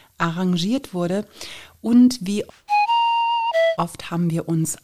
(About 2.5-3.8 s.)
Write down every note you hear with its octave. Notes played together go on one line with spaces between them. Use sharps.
G#5
A#5
E5